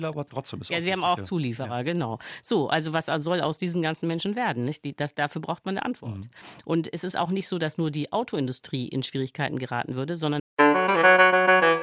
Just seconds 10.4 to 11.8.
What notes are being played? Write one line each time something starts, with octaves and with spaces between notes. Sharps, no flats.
D3
F#3
G3
E3
F#3
F#3
F#3
F#3
E3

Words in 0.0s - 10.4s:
So aber trotzdem ist Ja, sie haben auch Zulieferer, ja. genau. So, also was soll aus diesen ganzen Menschen werden? Nicht? Die, das, dafür braucht man eine Antwort. Mhm. Und es ist auch nicht so, dass nur die Autoindustrie in Schwierigkeiten geraten würde, sondern